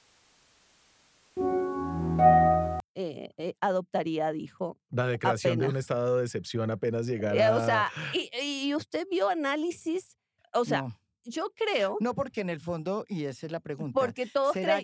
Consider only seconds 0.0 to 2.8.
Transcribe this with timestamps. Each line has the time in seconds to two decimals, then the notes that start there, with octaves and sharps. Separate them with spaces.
1.37 C#4 F#4
1.73 E2
2.19 D#5 F#5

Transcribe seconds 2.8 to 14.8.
eh, eh, adoptaría, dijo. La declaración de un estado de excepción apenas Eh, llegara... o sea, y, y usted vio análisis, o sea, no. yo creo, No, porque en el fondo, y esa es la pregunta, porque todos ¿será